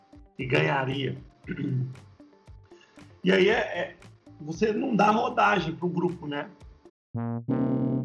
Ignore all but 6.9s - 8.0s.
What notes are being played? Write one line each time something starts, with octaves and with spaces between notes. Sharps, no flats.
A#2
D#1 C3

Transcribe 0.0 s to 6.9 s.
e ganharia. E aí é, é, você não dá rodagem para o grupo, né?